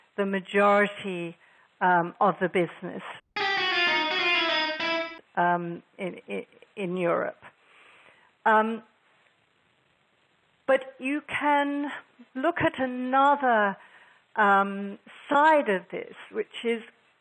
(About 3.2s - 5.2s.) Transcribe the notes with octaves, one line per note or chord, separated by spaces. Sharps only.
G#4
G4
F#4
F4
D#4
F#4
F4
E4
D#4
E4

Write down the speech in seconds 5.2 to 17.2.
um, in, in, in Europe. Um, but you can look at another um, side of this, which is